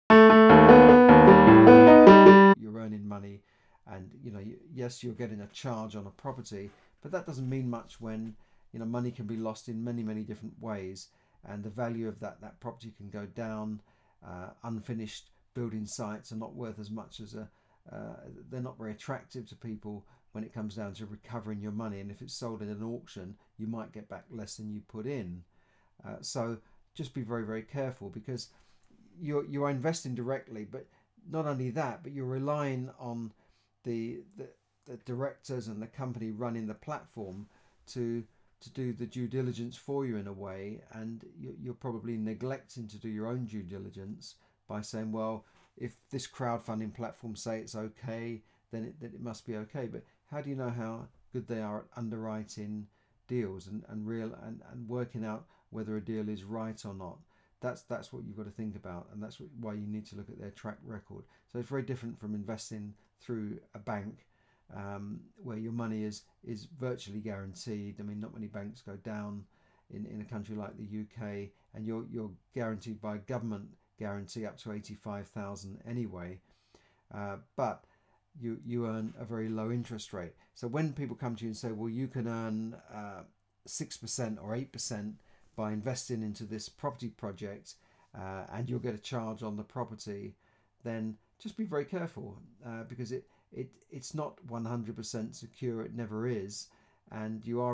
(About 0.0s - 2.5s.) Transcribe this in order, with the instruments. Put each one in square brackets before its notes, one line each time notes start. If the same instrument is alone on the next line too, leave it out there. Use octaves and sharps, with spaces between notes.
[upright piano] A3
A3
D#2
B3
B3
D#2
G3
A2
B3
D#4
G3
G3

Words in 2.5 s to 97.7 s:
you're earning money and, you know, yes, you're getting a charge on a property, but that doesn't mean much when, you know, money can be lost in many, many different ways and the value of that, that property can go down. Uh, unfinished building sites are not worth as much as a, uh, they're not very attractive to people when it comes down to recovering your money. And if it's sold in an auction, you might get back less than you put in. Uh, so just be very, very careful because you're, you are investing directly, but not only that, but you're relying on the, the, the directors and the company running the platform to to do the due diligence for you in a way, and you're probably neglecting to do your own due diligence by saying, well, if this crowdfunding platform say it's okay, then it, then it must be okay. But how do you know how good they are at underwriting deals and, and real and, and working out whether a deal is right or not? That's that's what you've got to think about, and that's why you need to look at their track record. So it's very different from investing through a bank, um, where your money is is virtually guaranteed. I mean, not many banks go down in, in a country like the UK, and you're you're guaranteed by government guarantee up to 85,000 anyway. Uh, but you you earn a very low interest rate. So when people come to you and say, well, you can earn uh, six uh, percent or eight percent by investing into this property project, uh, and you'll get a charge on the property, then just be very careful uh, because it it it's not 100% secure. It never is, and you are